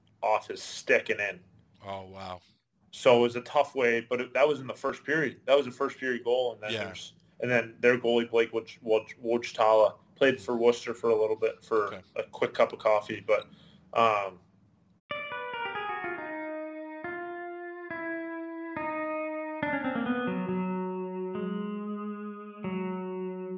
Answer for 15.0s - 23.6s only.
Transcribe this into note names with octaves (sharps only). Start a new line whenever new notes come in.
D5
B4
A#4
G4
G#4
F#4
F4
D#4
F4
E4
D#4
D4
C#4
C4
A#3
B3
F#3
F#3
G#3
F#3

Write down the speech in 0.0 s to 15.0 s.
off his stick and in. Oh wow. So it was a tough way, but it, that was in the first period. That was a first period goal, and then Yeah. there's and then their goalie Blake Woj- Woj- Wojtala played for Worcester for a little bit for Okay. a quick cup of coffee, but um,